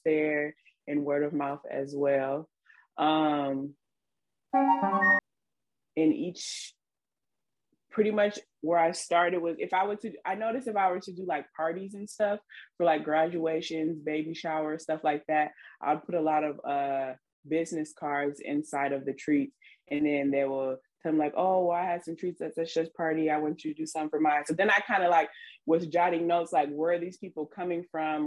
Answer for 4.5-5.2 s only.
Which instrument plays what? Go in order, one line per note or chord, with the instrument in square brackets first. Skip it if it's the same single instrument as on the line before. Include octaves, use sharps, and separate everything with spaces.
[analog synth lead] C#4 [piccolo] G5
[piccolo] A#5
[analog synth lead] G3
[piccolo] C#6
A#6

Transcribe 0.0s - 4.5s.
there and word of mouth as well. Um,